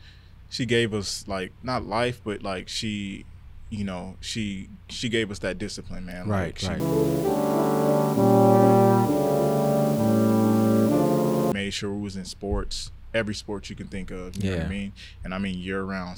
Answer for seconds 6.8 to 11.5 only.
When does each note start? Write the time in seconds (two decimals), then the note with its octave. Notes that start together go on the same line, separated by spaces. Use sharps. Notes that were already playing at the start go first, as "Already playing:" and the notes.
Already playing: C#2 C#3 E3
6.92 A4
7.22 D2 D3 G3 C#4 G4
7.53 E4
7.84 D4
8.14 A#2 G3 C#4
8.59 C#4
9.05 D2 C#3 G3 D4
9.35 F4
9.96 A2 G3 C#4 D4
10.42 D4
10.88 D2 C#3 F3 D4